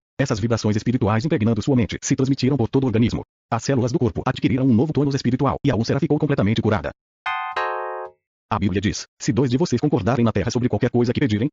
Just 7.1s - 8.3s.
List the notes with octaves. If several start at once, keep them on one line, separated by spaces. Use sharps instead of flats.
F#5 G5 A5 C6 D#6
F#4 A4 C5 D#5 G#5 A#5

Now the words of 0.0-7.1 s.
Essas vibrações espirituais impregnando sua mente se transmitiram por todo o organismo. As células do corpo adquiriram um novo tônus espiritual e a úlcera ficou completamente curada.